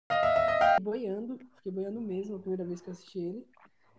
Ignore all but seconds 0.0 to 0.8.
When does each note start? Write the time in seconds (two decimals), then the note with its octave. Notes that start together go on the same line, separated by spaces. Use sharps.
0.10 D#5 F5
0.23 E5
0.36 E5
0.48 D#5
0.61 F5 G5